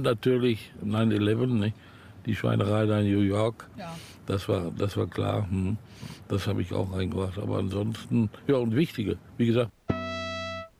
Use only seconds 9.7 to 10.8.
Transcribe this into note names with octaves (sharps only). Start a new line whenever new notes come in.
F#2 B3 E5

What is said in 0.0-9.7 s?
natürlich 9-11, nicht? die Schweinerei da in New York. Ja. Das war, das war klar. Hm. Das habe ich auch reingebracht. Aber ansonsten, ja, und wichtige, wie gesagt,